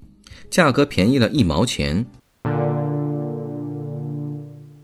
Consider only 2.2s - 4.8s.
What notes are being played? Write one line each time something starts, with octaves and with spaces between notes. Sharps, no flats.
A#2 D3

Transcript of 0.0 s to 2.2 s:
价格便宜了一毛钱，